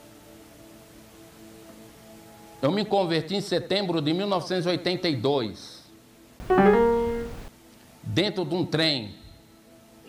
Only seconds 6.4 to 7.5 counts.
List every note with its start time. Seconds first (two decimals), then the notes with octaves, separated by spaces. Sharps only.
6.50 F#4
6.58 G3
6.65 G#4
6.73 A#3